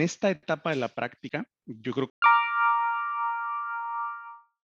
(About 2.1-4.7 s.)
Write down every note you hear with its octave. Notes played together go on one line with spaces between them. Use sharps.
A#5 D6 F6